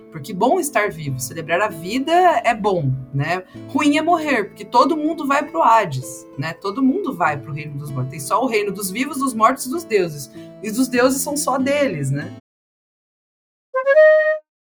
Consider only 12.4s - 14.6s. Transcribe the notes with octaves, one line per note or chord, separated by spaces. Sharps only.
C5
C#5
D#5